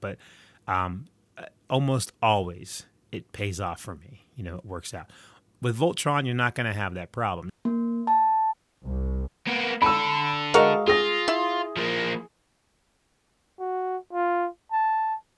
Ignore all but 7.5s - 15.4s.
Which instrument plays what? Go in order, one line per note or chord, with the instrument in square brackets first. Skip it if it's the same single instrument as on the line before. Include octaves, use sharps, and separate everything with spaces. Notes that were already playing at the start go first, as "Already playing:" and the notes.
[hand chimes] A#3
A5
[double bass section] C2
[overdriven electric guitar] A#3 B3
[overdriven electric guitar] D4 A4 [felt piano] B5 E6
[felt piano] G#3 D#5 [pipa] F#4 A#4 F5
[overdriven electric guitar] F4 [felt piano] G#4 A#6
[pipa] E4
[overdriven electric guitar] F3 A#3
[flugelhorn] F#4
F4
A5